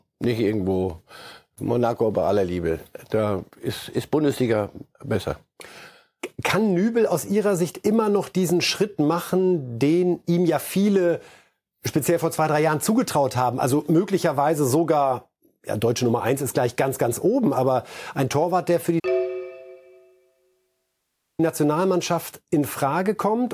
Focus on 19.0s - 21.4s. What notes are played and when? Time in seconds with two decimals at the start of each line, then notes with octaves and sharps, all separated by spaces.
19.04 F#4 C5 E5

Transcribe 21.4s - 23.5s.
Nationalmannschaft in Frage kommt?